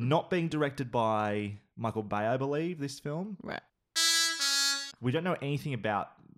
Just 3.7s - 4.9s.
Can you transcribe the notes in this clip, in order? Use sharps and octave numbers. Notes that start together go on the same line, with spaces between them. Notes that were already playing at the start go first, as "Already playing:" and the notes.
E4
C#4